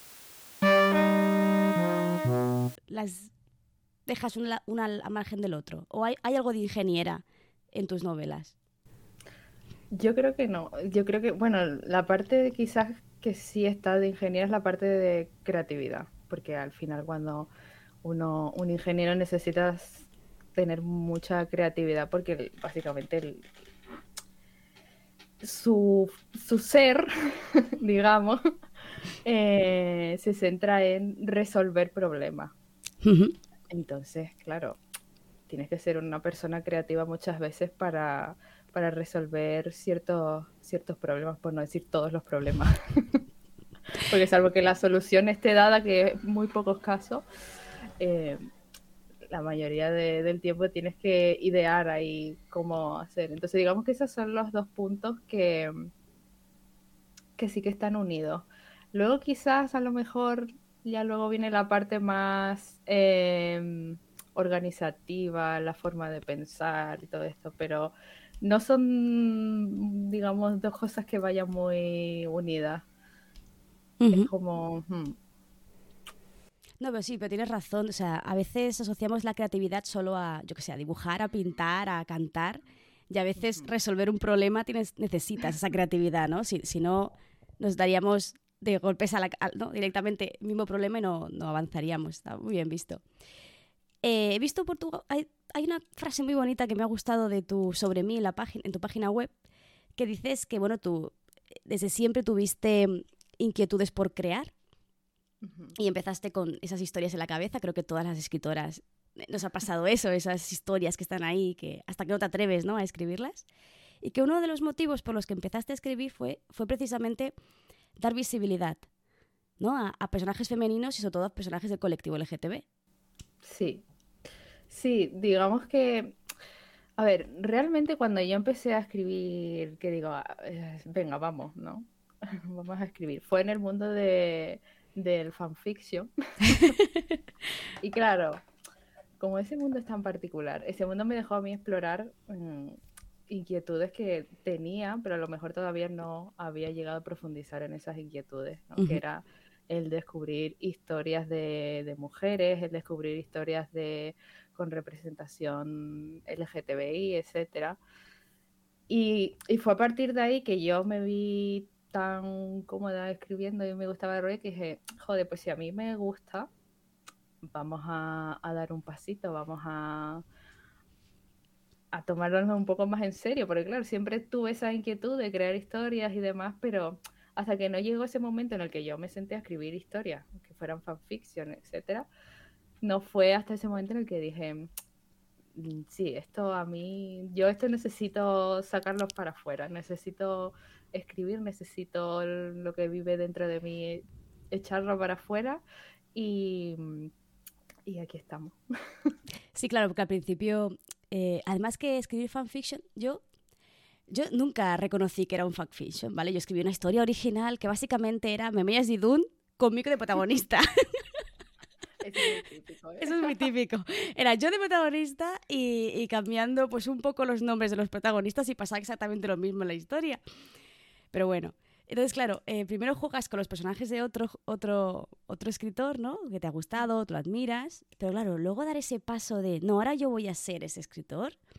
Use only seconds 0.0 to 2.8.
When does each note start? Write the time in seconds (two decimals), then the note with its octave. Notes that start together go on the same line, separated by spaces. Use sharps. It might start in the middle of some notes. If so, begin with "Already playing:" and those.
0.62 G3 D5
0.94 D#4
1.76 F3
2.25 B2